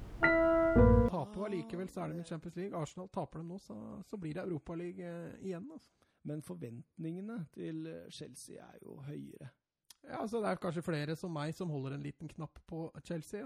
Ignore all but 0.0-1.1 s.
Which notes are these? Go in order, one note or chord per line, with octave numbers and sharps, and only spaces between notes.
E4 F6 B6
A1 F#2 A2 A#3 A#4 B4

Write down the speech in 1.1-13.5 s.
tape, og allikevel så er de i Champions League. Arsenal taper dem nå, så, så blir det Europaliga igjen. Altså. Men forventningene til Chelsea er jo høyere. Ja, altså Det er kanskje flere som meg som holder en liten knapp på Chelsea,